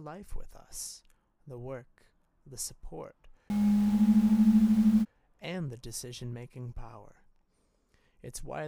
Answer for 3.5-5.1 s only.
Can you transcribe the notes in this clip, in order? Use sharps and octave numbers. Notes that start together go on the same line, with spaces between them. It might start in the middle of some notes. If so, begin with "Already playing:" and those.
Already playing: G#3
A3
A3
A3
A3